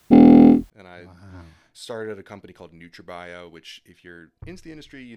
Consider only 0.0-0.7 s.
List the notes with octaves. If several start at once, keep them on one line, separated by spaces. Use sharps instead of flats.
E1